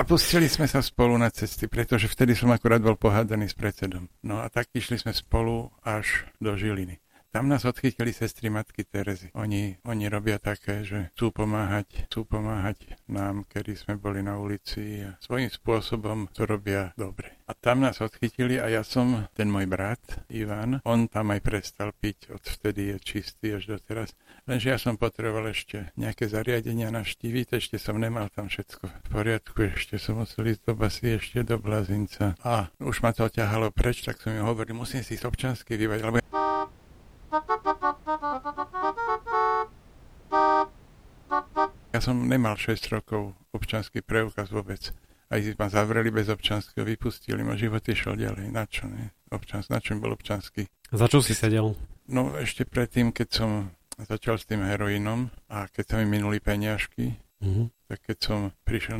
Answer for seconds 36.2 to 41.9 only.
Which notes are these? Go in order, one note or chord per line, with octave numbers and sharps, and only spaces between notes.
D#4 G4
D#4
F#4 A4
D#4 G4
D4 F#4
D#4
D4
C4
D4
D4 F#4
F#4
D#4 G4
A#4
F#4 A4
A#4
F#4 A4
D#4 G4
D4 F#4
D#4 G4